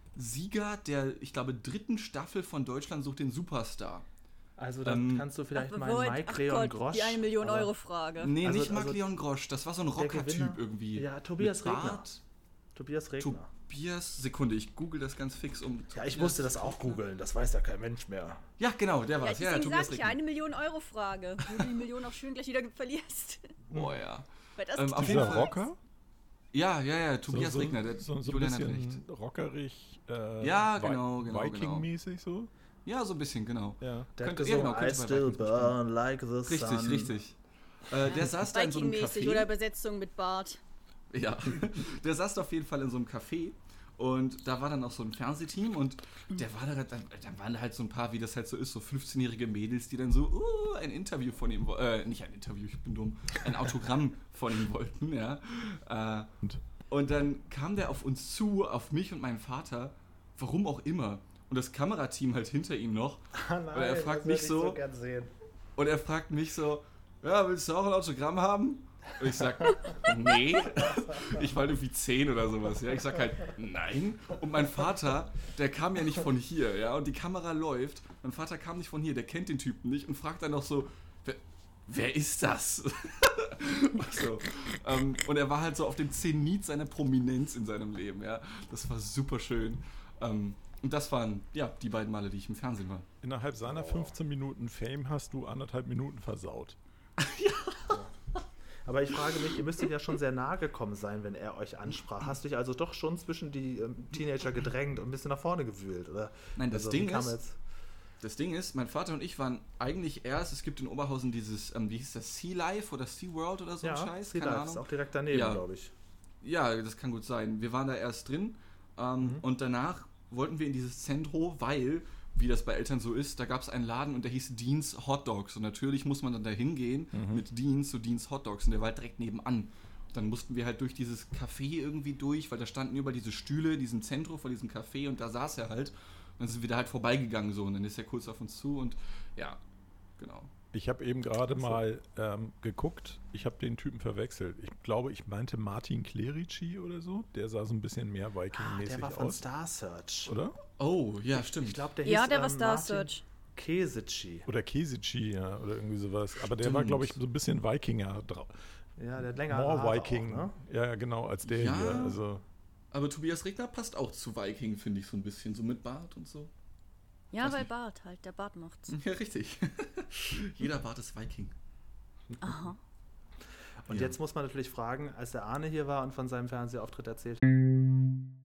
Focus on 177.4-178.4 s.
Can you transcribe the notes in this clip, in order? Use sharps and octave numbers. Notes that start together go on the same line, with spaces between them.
C3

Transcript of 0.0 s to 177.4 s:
Sieger der, ich glaube, dritten Staffel von Deutschland sucht den Superstar. Also dann Ähm, kannst du vielleicht Ach, mal bevor- Mike ach Leon Gott, Grosch. Die eine Million aber Euro Frage. Nee, Also- nicht Marc also Leon Grosch, das war so ein Rocker-Typ irgendwie. Ja, Tobias Regner. Bart. Tobias Regner. Tobias, Sekunde, ich google das ganz fix um. ja, ich Tobias musste das auch googeln. Das weiß ja kein Mensch mehr. Ja, genau, der Ja, war's. Ja, deswegen Tobias sag ich ja, eine Million-Euro-Frage, wo du die Million auch schön gleich wieder verlierst. Boah, ja. Weil das Ähm, auf jeden Fall. Rocker? Ja, ja, ja, Tobias so, Regner, der so, so Julian hat recht. rockerig. Äh, Ja, Vi- genau, genau, Viking-mäßig so. Ja, so ein bisschen, genau. Ja. Der hat Könnte- gesungen, ja, genau, I still burn like the Richtig, sun. richtig. Äh, der saß da in so einem Viking-mäßig Café. oder Übersetzung mit Bart. Ja, der saß auf jeden Fall in so einem Café und da war dann auch so ein Fernsehteam und der war da, dann, dann waren da halt so ein paar, wie das halt so ist, so 15-jährige Mädels, die dann so uh, ein Interview von ihm, äh, nicht ein Interview, ich bin dumm, ein Autogramm von ihm wollten, ja. Äh, Und dann kam der auf uns zu, auf mich und meinen Vater, warum auch immer. Und das Kamerateam halt hinter ihm noch. Ah, nein, Und er fragt das mich so, sehen. und er fragt mich so, ja, willst du auch ein Autogramm haben? Und ich sag, nee. Ich war irgendwie zehn oder sowas, ja. Ich sag halt, nein. Und mein Vater, der kam ja nicht von hier, ja. Und die Kamera läuft. Mein Vater kam nicht von hier, der kennt den Typen nicht und fragt dann noch so, wer, wer ist das? so. ähm, und er war halt so auf dem Zenit seiner Prominenz in seinem Leben, ja. Das war super schön. Ähm, und das waren, ja, die beiden Male, die ich im Fernsehen war. innerhalb seiner 15 Minuten Fame hast du anderthalb Minuten versaut. Aber ich frage mich, ihr müsstet ja schon sehr nahe gekommen sein, wenn er euch ansprach. Hast du dich also doch schon zwischen die ähm, Teenager gedrängt und ein bisschen nach vorne gewühlt, oder? Nein, das also, Ding kam ist- Jetzt, Das Ding ist, mein Vater und ich waren eigentlich erst, es gibt in Oberhausen dieses, ähm, wie hieß das, Sea Life oder Sea World oder so ein ja, Scheiß, Sea keine Life ist Ahnung. auch direkt daneben, Ja. glaube ich. Ja, das kann gut sein. Wir waren da erst drin ähm, Mhm. und danach wollten wir in dieses Zentro, weil, wie das bei Eltern so ist, da gab es einen Laden und der hieß Deans Hot Dogs und natürlich muss man dann da hingehen Mhm. mit Deans zu Deans Hot Dogs und der war halt direkt nebenan. Dann mussten wir halt durch dieses Café irgendwie durch, weil da standen über diese Stühle, diesem Zentrum vor diesem Café und da saß er halt. Und dann sind wir da halt vorbeigegangen so und dann ist er kurz auf uns zu und ja, genau. Ich habe eben gerade so. mal ähm, geguckt. Ich habe den Typen verwechselt. Ich glaube, ich meinte Martin Clerici oder so. Der sah so ein bisschen mehr Ah, Viking-mäßig der war von aus. Star Search. Oder? Oh, ja, stimmt. Ich glaube, der Ja, hieß, der war ähm, Star Martin Search. Kesici. Oder Kesici, ja, oder irgendwie sowas. Aber der war, glaube ich, so ein bisschen Vikinger drauf. Ja, der hat länger More Haare Viking. Auch, ne? Ja, ja, genau, als der Ja. hier. Also, Aber Tobias Regner passt auch zu Viking, finde ich, so ein bisschen, so mit Bart und so. Ja, Weiß weil nicht. Bart halt, der Bart macht's. Ja, richtig. Jeder Bart ist Viking. Aha. Und Ja. jetzt muss man natürlich fragen, als der Arne hier war und von seinem Fernsehauftritt erzählt